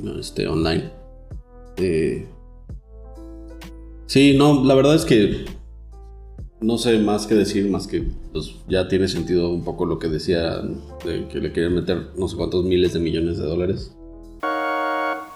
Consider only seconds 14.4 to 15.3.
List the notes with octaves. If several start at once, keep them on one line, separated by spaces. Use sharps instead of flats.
D#4 A#4 C#5 F5 F#5 C#6